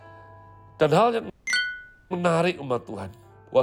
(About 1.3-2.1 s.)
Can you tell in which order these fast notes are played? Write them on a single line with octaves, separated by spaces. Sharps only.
C7 B6 F#6 G7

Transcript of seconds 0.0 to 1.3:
Dan hal yang